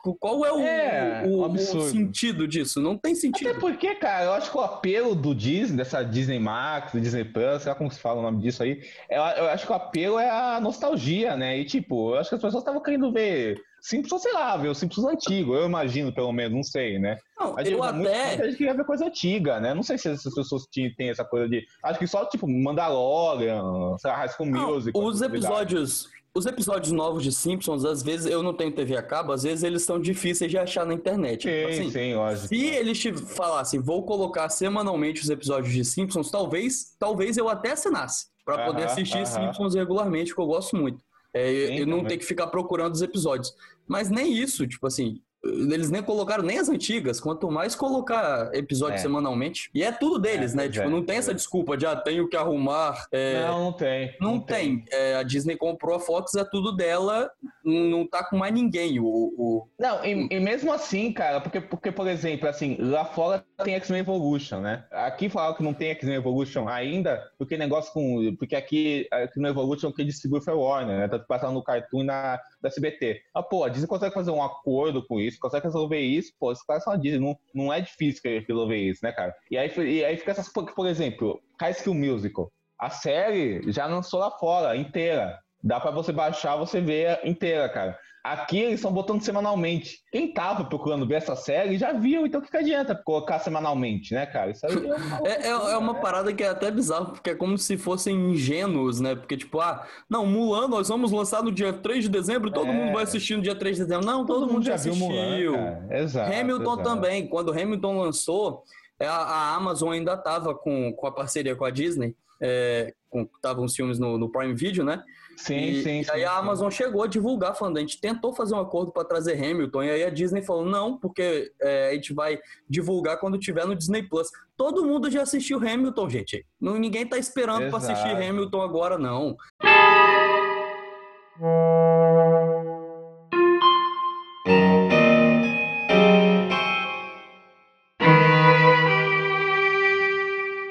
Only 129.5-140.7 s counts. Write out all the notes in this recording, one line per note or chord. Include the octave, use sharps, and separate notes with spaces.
G4 G#4 D#5 A5 B5
E3
F4
C6
F#2 D#3 A5 A#5
D#2 A#2 C4 B4 D5 D#5
G#5
C#3 F#3 G3 C4 D#5 G5
E4 C5 G5 G#5 C#6
D#3 B4
G4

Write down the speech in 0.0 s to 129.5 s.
Qual é o, é, o, o, sentido disso? Não tem sentido. Até porque, cara, eu acho que o apelo do Disney, dessa Disney Max, do Disney Plus, sei lá como se fala o nome disso aí, eu, eu acho que o apelo é a nostalgia, né? E, tipo, eu acho que as pessoas estavam querendo ver Simpsons, sei lá, ver o Simpsons antigo, eu imagino, pelo menos, não sei, né? Não, Mas, eu tipo, até... Muita gente queria ver coisa antiga, né? Não sei se essas pessoas têm essa coisa de... Acho que só, tipo, Mandalorian, sei lá, High School Music... Os episódios os episódios novos de Simpsons, às vezes eu não tenho TV a cabo, às vezes eles são difíceis de achar na internet. Sim, assim, sim, lógico. Se eles te falassem, vou colocar semanalmente os episódios de Simpsons, talvez, talvez eu até assinasse para poder assistir Simpsons regularmente, que eu gosto muito. É, eu não ter que ficar procurando os episódios. Mas nem isso, tipo assim, eles nem colocaram nem as antigas, quanto mais colocar episódio é. semanalmente. E é tudo deles, é, né? Tipo, é, não tem essa desculpa de, ah, tenho que arrumar. É... Não, não tem. Não, não tem. tem. É, a Disney comprou a Fox, é tudo dela, não tá com mais ninguém. O, o... Não, e, e, mesmo assim, cara, porque, porque, por exemplo, assim, lá fora tem X-Men Evolution, né? Aqui falaram que não tem X-Men Evolution ainda, porque negócio com. Porque aqui, X-Men Evolution que distribui foi Warner, né? Tá passando no Cartoon e na da SBT. Ah, pô, a Disney consegue fazer um acordo com isso consegue resolver isso, pô, esses caras são a Disney, não, não é difícil resolver isso, né, cara? E aí, e aí fica essas, por exemplo, High School Musical. A série já lançou lá fora, inteira. Dá para você baixar, você ver inteira, cara. Aqui eles estão botando semanalmente. Quem tava procurando ver essa série já viu, então o que, que adianta colocar semanalmente, né, cara? Isso aí é uma, é, é, é uma né? parada que é até bizarro, porque é como se fossem ingênuos, né? Porque, tipo, ah, não, Mulan nós vamos lançar no dia 3 de dezembro, todo é. mundo vai assistir no dia 3 de dezembro. Não, todo, todo mundo já assistiu. Viu Mulan, exato, Hamilton exato. também. Quando Hamilton lançou, a, a Amazon ainda tava com, com a parceria com a Disney. É, estavam os filmes no, no Prime Video, né? Sim, e, sim. E aí a Amazon chegou a divulgar, falando, a gente tentou fazer um acordo para trazer Hamilton, e aí a Disney falou, não, porque é, a gente vai divulgar quando tiver no Disney Plus. Todo mundo já assistiu Hamilton, gente. Ninguém tá esperando para assistir Hamilton agora, não.